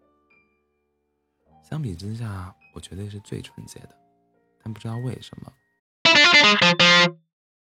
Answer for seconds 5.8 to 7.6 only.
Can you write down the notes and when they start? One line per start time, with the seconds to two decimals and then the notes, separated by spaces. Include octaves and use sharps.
6.06 E4
6.16 D4
6.24 F4
6.34 D4
6.44 G#3
6.62 F3
6.80 F3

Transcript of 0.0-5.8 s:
相比之下，我绝对是最纯洁的，但不知道为什么，